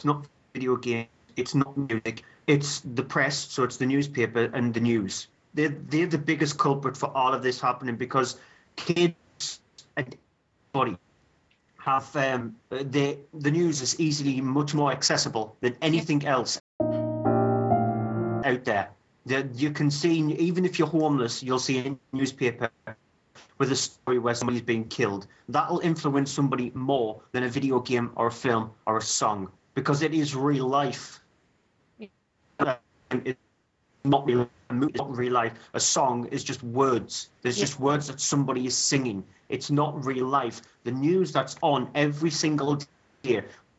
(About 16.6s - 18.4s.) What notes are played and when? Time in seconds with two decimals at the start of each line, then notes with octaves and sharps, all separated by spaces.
16.80 A#1 D#4
17.25 A#1 G4
17.70 A2 F5
18.16 F3